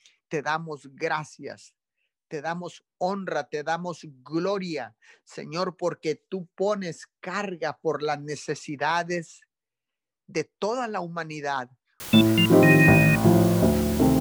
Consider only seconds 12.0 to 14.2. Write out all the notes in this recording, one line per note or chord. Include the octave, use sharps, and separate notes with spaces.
A2 A3
F3
F3 C4 D#4 G4
D#3
A1
A2 F3
D2
C3 D#3 A3 C4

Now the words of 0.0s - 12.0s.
te damos gracias, te damos honra, te damos gloria, Señor, porque tú pones carga por las necesidades de toda la humanidad,